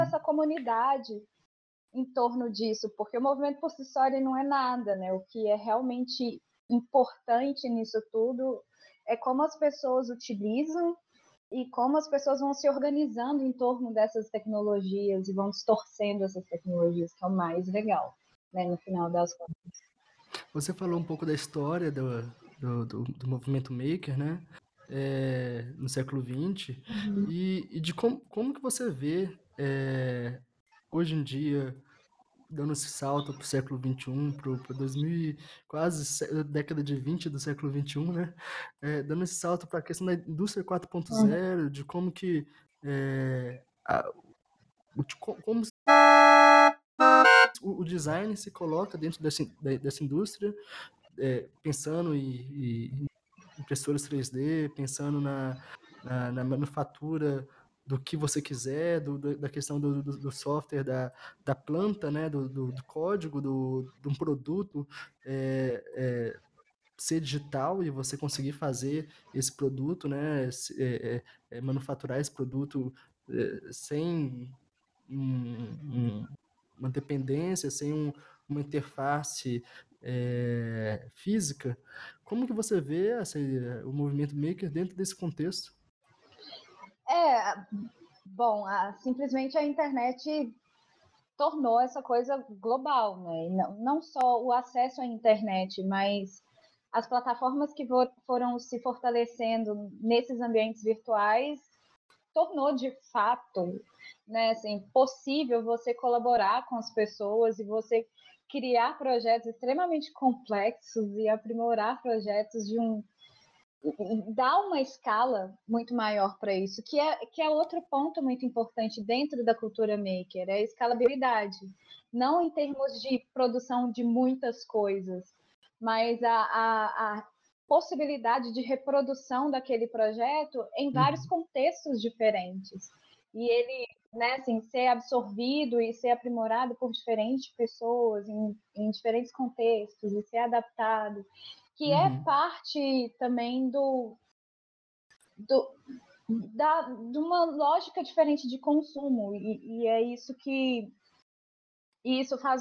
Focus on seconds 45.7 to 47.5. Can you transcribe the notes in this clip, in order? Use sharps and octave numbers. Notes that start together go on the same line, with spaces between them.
D4 E5 G#5
C4 D#4 E6
A#4 C5 F#5 F6 F#6